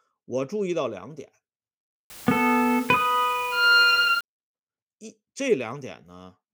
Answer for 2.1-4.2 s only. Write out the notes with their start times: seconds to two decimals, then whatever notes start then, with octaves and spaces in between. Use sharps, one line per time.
2.28 B3 A4
2.90 B4 D#6
3.55 F6